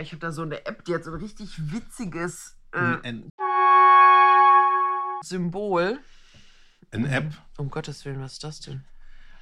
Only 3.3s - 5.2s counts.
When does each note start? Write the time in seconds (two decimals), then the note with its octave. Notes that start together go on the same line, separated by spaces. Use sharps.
3.41 F#4 G#5 C#6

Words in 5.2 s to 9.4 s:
Symbol. Eine App. Um Gottes Willen, was ist das denn?